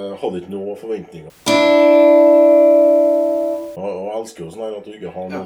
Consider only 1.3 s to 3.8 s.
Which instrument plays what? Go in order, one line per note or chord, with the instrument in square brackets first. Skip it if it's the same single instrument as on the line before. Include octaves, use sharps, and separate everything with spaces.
[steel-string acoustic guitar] D4 E4